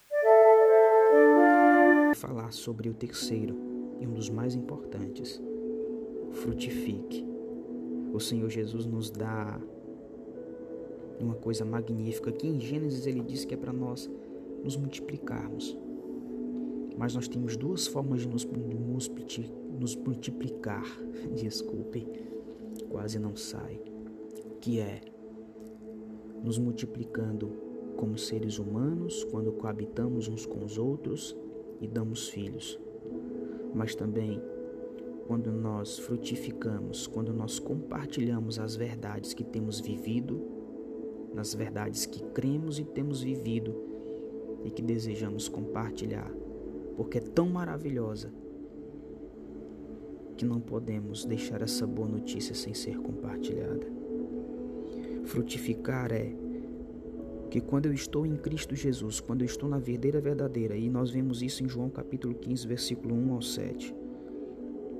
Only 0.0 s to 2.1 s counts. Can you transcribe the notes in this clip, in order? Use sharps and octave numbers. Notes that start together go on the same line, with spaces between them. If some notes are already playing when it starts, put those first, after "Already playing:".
D5
A4 E5
A4
D5
C5 E5
A4
D4 D5
F4 D5
D4
D4